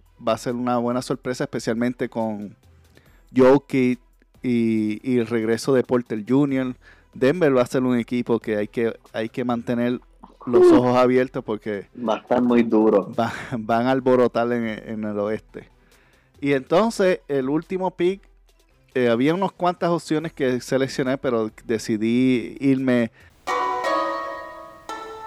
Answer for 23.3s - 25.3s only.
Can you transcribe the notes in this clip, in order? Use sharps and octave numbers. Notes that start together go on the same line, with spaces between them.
D3 F#4 A4 B4
D#4 E4 C#5 D#5
A4